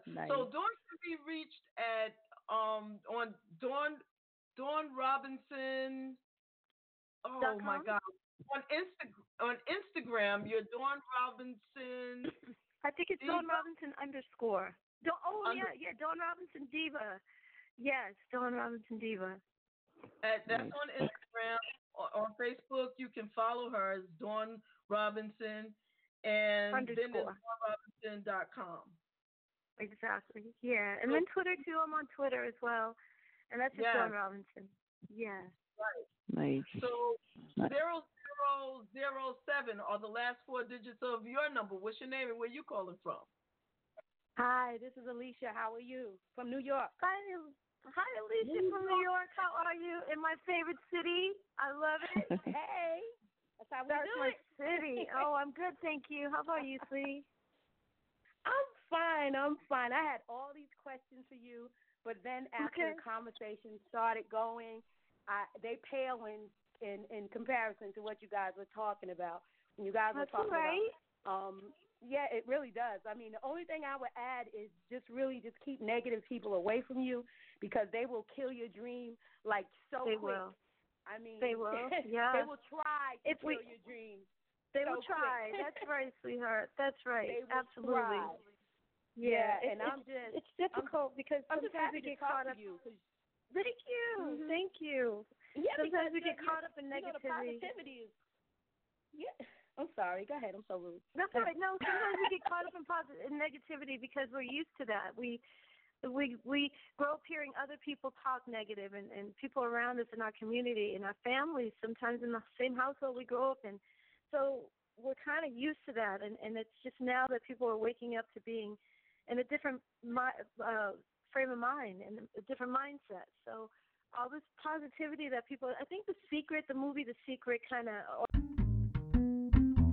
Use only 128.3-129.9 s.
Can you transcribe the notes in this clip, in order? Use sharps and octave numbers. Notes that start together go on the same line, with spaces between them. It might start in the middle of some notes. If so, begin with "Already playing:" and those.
C#4 D4
A1 G#3
D#3
B3
G2 C4
E2 C4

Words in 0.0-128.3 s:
Nice. So Dawn can be reached at um on Dawn Dawn Robinson. Oh Dot my? God. On Insta on Instagram, you're Dawn Robinson. I think it's Diva? Dawn Robinson underscore. Dawn, oh Under- yeah, yeah, Dawn Robinson Diva. Yes, Dawn Robinson Diva. At, that's Nice. on Instagram. On, on Facebook, you can follow her as Dawn Robinson, and then it's Underscore. Exactly. Yeah, and then Twitter too. I'm on Twitter as well, and that's just Yes. Dawn Robinson. Yeah. Nice. So Nice. zero zero zero seven are the last four digits of your number. What's your name and where you calling from? Hi, this is Alicia. How are you? From New York. Hi, hi, Alicia from New York. How are you? In my favorite city. I love it. hey. That's how we That's do my it. city. Oh, I'm good, thank you. How about you, Slee? I'm fine. I'm fine. I had all these questions for you, but then after Okay. the conversation started going, I they pale in in in comparison to what you guys were talking about. When you guys That's were talking right. about, um, yeah, it really does. I mean, the only thing I would add is just really just keep negative people away from you because they will kill your dream like so They quick. will. I mean, They will, Yeah, they will try to If kill we- your dreams. They so will try. That's right, sweetheart. That's right. Absolutely. try. Yeah, Yeah, and it's, I'm just- it's difficult because I'm sometimes we get caught up. you Thank you, Mhm. thank you. Yeah, Sometimes we get the- caught up in you know, negativity. positivity is. Yeah, I'm sorry. Go ahead. I'm so rude. That's all right. No, sometimes we get caught up in positive in negativity because we're used to that. We we we grow up hearing other people talk negative and, and people around us in our community in our families, sometimes in the same household we grow up in. So we're kind of used to that and, and it's just now that people are waking up to being in a different uh frame of mind and a different mindset. So all this positivity that people I think the secret, the movie The Secret kinda or